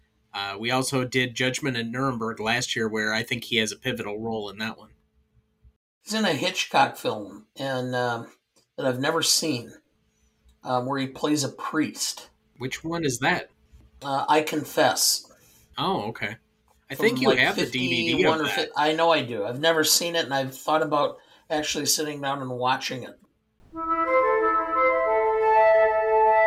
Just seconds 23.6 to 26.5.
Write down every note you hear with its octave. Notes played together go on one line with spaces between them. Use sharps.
E4
E4
C5
A4
E4
E4
C5
E5
A4
A4
A5
E5
A4
A4
A5
E5